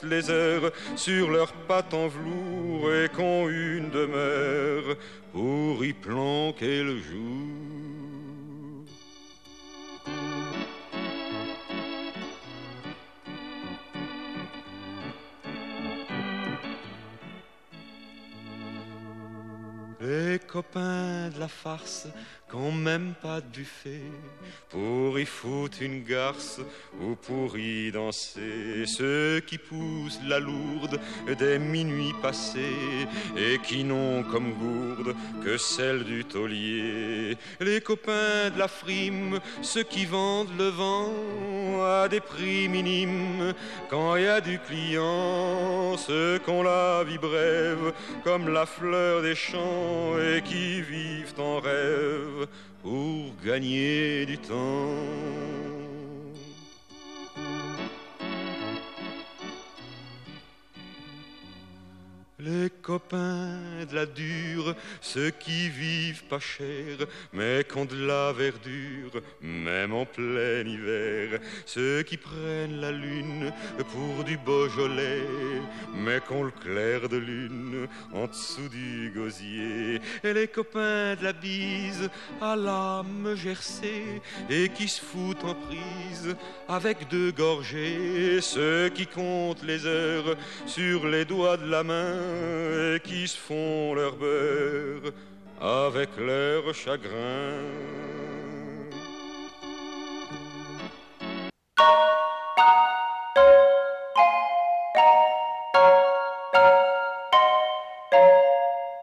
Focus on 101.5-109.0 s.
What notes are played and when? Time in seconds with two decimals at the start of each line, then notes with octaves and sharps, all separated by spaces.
101.77 D#5 A#5 C#6 F#6
102.57 F#5 A#5 D#6 F#6
103.36 C#5 F#5 C6 F6
104.16 F5 G#5 C6
104.95 D#5 F#5 A#5
105.74 C#5 F#5 A#5 C#6 F6
106.53 C#5 F#5 A#5 F6
107.33 D#5 F#5 C6
108.12 C#5 F5 A#5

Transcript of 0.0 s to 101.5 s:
les heures sur leurs pattes en velours et qu'ont une demeure pour y planquer le jour. Les copains de la farce même pas de buffet pour y foutre une garce ou pour y danser. Ceux qui poussent la lourde des minuits passés et qui n'ont comme gourde que celle du taulier. Les copains de la frime, ceux qui vendent le vent à des prix minimes quand il y a du client. Ceux qu'on la vie brève comme la fleur des champs et qui vivent en rêve pour gagner du temps. Les copains de la dure, ceux qui vivent pas cher, mais qui ont de la verdure, même en plein hiver. Ceux qui prennent la lune pour du Beaujolais, mais qui ont le clair de lune en dessous du gosier. Et les copains de la bise à l'âme gercée, et qui se foutent en prise avec deux gorgées. Ceux qui comptent les heures sur les doigts de la main et qui se font leur beurre avec leur chagrin.